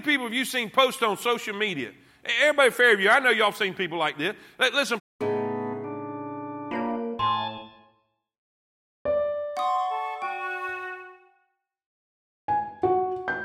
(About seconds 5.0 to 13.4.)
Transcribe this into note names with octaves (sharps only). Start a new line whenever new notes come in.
A2 C#3 A3 B3 D#4 G#4
D4
A#3 F4 C#5 A5
A2 G#5 A5 C6
D5
F#5 C6 C#6 D#6
A4
F#4 G5
G#5
F#4
G6